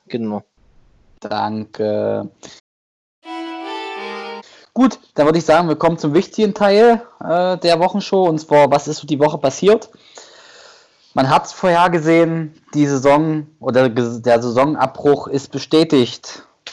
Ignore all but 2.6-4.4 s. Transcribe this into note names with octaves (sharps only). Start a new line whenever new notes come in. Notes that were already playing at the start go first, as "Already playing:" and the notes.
E4 F#5
G4 A4
G#3 A#4